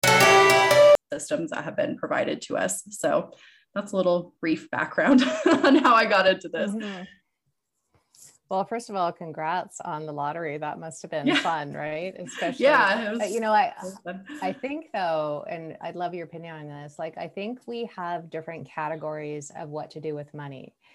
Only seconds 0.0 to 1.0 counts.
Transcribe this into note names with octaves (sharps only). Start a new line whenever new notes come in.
F#3 A4
E4 G4
E4
D5